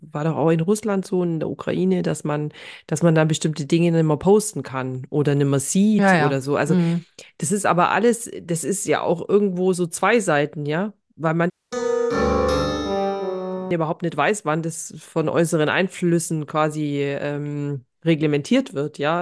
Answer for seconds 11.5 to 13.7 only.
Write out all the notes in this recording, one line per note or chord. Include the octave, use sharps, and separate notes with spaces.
B3 A#4
D2 G2 D3 C#4
G2 G#4 A4
G3
F#3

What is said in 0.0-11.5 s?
war doch auch in Russland so, in der Ukraine, dass man, dass man dann bestimmte Dinge nicht mehr posten kann oder nicht mehr sieht Ja, oder ja. so. Also Mhm. das ist aber alles, das ist ja auch irgendwo so zwei Seiten, ja, weil man